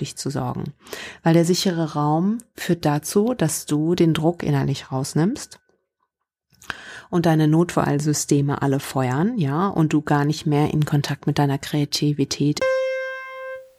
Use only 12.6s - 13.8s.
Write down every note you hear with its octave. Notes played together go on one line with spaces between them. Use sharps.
C5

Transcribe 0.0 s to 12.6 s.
dich zu sorgen, weil der sichere Raum führt dazu, dass du den Druck innerlich rausnimmst und deine Notfallsysteme alle feuern, ja, und du gar nicht mehr in Kontakt mit deiner Kreativität,